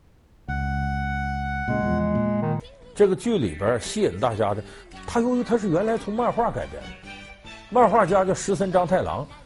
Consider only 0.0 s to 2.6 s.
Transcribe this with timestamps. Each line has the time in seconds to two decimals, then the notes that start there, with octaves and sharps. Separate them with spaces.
0.48 C#2 F#5
1.68 A#2 C#3 G#3
1.82 E2 F3
2.15 A#2
2.42 D#3